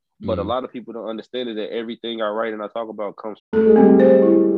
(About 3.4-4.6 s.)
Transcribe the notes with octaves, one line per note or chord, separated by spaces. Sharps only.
A3 A4
G#3
G3 C4
G#3
C5
E4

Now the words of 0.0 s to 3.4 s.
But a Mhm. lot of people don't understand it, that everything I write and I talk about comes